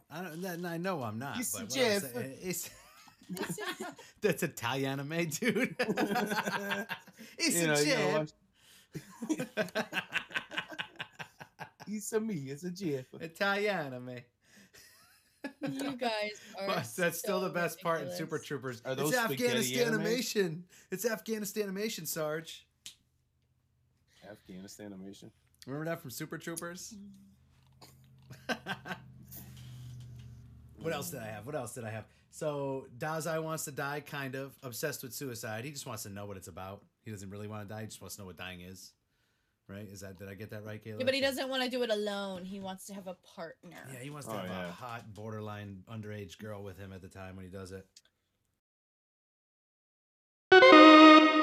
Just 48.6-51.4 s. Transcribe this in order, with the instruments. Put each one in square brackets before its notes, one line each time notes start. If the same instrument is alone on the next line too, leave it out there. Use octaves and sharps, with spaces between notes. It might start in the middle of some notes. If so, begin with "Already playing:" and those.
[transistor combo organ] F#4
C5
D#4